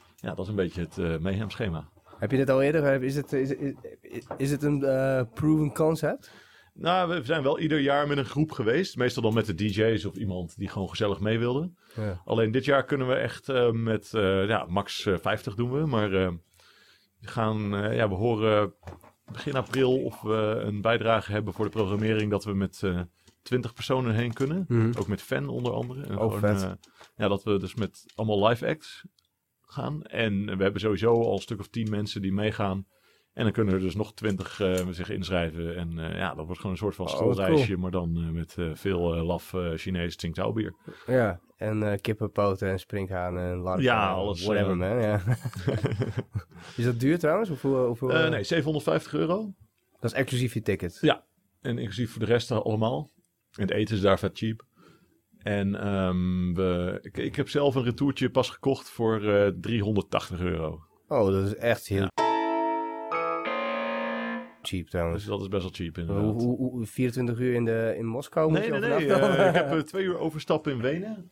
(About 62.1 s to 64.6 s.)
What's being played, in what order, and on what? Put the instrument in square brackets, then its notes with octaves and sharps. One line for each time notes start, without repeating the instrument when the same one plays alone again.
[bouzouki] C#4 E4 A4 [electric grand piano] A#5
[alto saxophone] E3 [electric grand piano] D#6 C#7
[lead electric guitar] A#3 C5 [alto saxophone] C#5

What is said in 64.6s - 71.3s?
cheap trouwens. Dus dat is best wel cheap Hoe, inderdaad. hoe, hoe- 24 uur in, de, in Moskou moet Nee, je nee, nee. eh, ik heb eh, twee uur overstappen in Wenen.